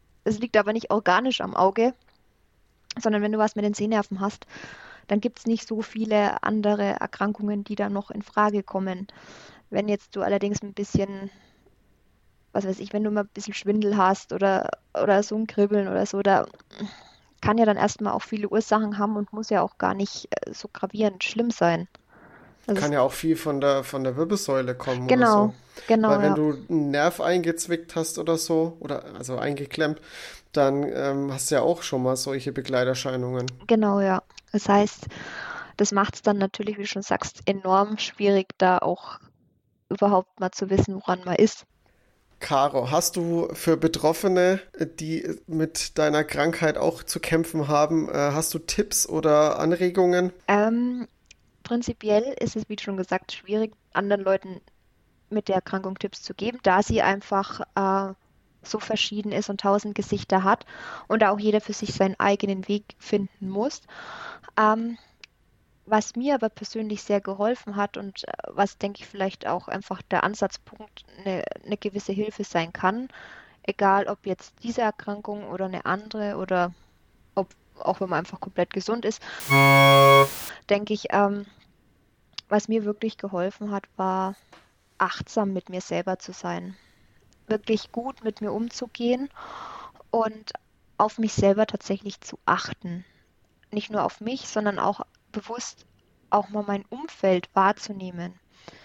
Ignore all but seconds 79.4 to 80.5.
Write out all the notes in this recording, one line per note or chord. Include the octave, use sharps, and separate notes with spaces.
C#3 C#6